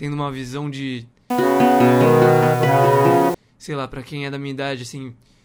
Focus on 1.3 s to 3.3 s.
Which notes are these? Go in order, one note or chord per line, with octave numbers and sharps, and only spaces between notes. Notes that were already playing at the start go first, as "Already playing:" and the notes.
Already playing: B3
C#3 F#4
B3
B2
D#3 G#3
F#4
B3
D#3
C#3 B4
F#4
F3